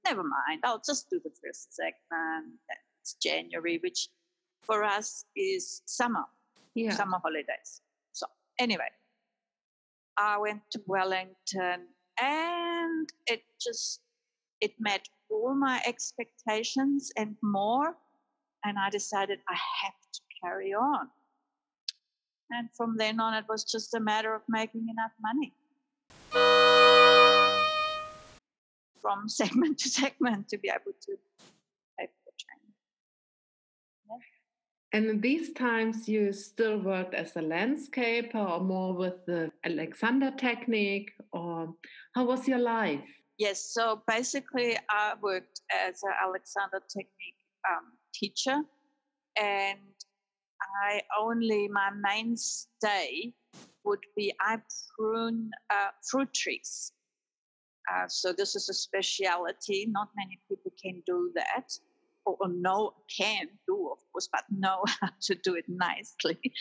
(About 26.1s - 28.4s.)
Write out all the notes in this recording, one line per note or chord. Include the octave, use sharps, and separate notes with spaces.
G2 B4 D#5